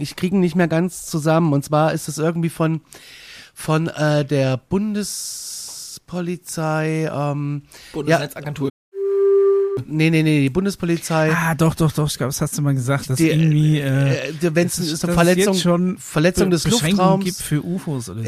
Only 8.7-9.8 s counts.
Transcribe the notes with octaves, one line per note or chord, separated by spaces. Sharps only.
G4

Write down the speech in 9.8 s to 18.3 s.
Ja, nee, nee, nee, die Bundespolizei. Ah, doch, doch, doch, ich glaube, das hast du mal gesagt, dass die, irgendwie, äh, äh wenn es ist eine Verletzung, schon Verletzung des Luftraums gibt für UFOs oder so.